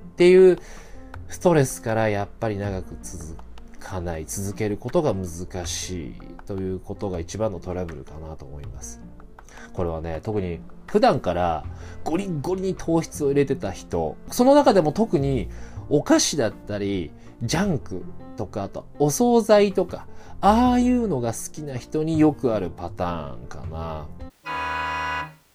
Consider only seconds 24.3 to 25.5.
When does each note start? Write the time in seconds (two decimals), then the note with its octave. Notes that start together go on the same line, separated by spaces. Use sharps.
24.45 D#2 C#4 B4 D#6 F6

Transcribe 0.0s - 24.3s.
ていうストレスからやっぱり長く続かない、続けることが難しい。ということが一番のトラブルかなと思います。これはね、特に普段からゴリゴリに糖質を入れてた人、その中でも特にお菓子だったり、ジャンクとか、あとお惣菜とか、ああいうのが好きな人によくあるパターンかな。